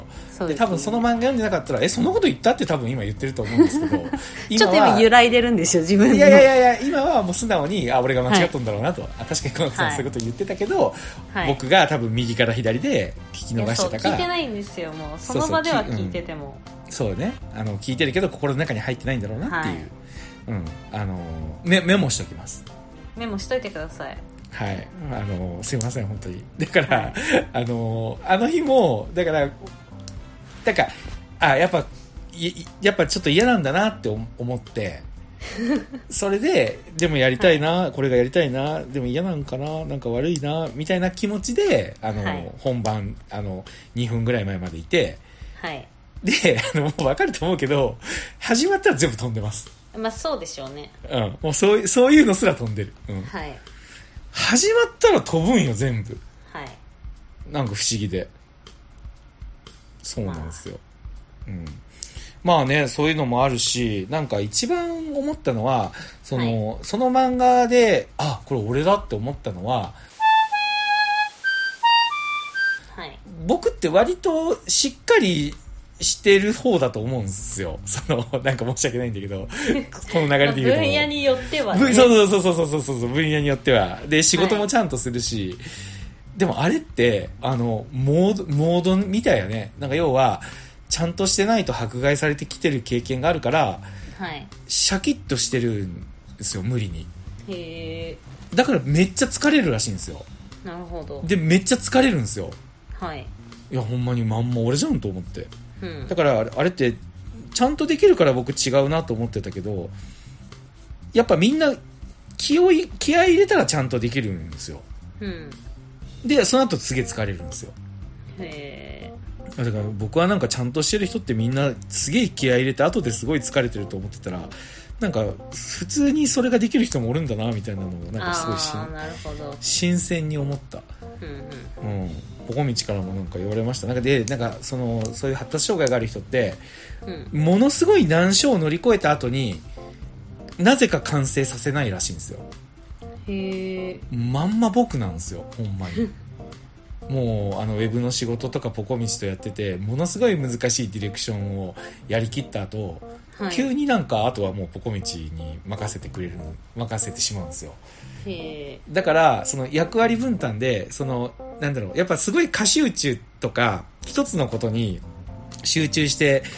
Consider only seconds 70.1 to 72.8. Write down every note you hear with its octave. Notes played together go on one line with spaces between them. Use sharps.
A5
G#5
G6
A#5
D6
G6